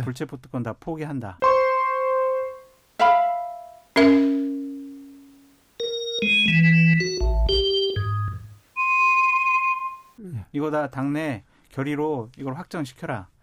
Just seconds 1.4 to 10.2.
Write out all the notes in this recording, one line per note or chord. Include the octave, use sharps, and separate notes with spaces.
C5 C6 C#6
E5 F5 B5
C#4 A#4 E5
A#4
G#3
E3
F#4
A1
G4
G#2
C6 D#7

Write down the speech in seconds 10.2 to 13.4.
네. 이거 다 당내 결의로 이걸 확정시켜라.